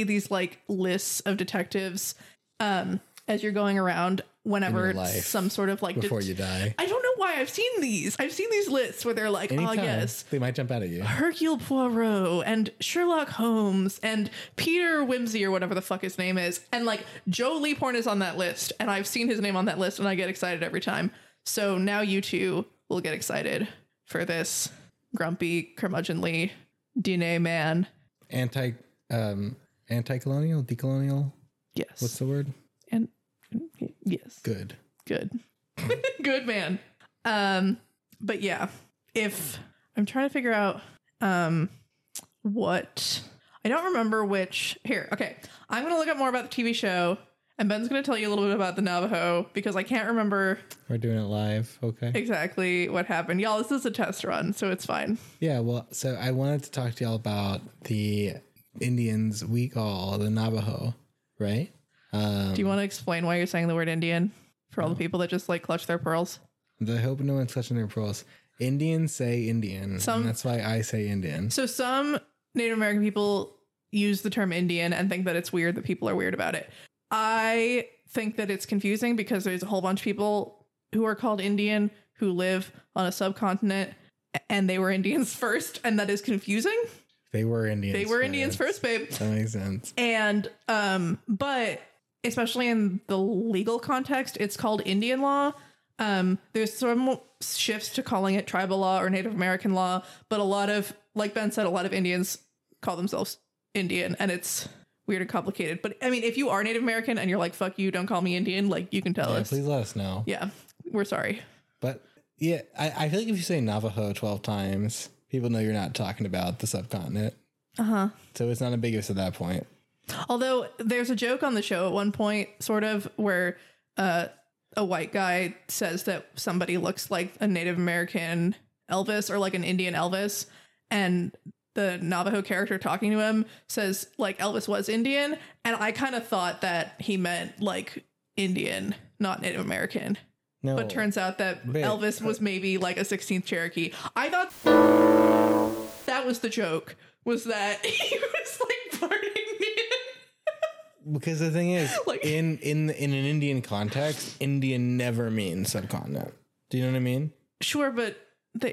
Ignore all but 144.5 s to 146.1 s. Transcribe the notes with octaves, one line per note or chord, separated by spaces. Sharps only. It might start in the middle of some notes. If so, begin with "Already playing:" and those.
A2 D#4 B4 D5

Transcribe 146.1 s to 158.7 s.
that was the joke, was that he was like part Indian. because the thing is, Like- in in in an Indian context, Indian never means subcontinent. Do you know what I mean? Sure, but they